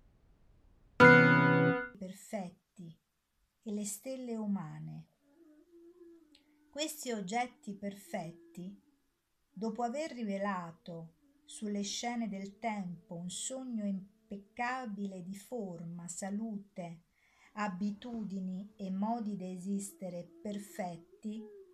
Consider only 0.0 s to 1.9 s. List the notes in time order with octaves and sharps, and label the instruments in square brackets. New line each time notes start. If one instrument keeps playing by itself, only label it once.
[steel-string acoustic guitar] C3 E3 C#4 [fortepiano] B3 [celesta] F6 F#6 C7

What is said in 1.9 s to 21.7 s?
perfetti e le stelle umane. Questi oggetti perfetti, dopo aver rivelato sulle scene del tempo un sogno impeccabile di forma, salute, abitudini e modi d'esistere perfetti,